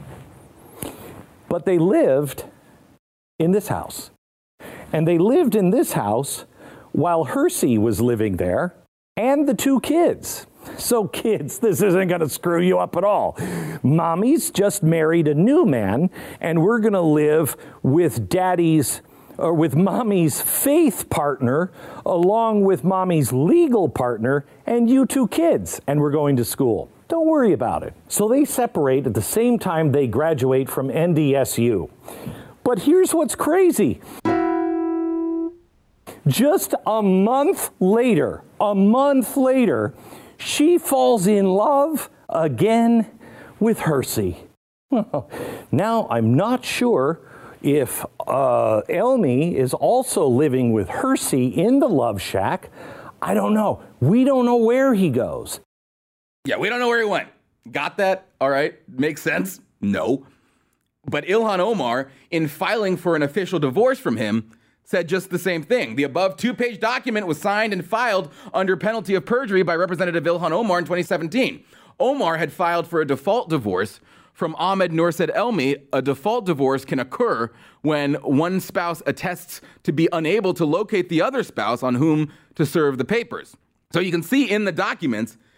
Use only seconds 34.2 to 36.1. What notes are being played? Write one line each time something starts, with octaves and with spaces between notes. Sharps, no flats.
E4 F#4 F5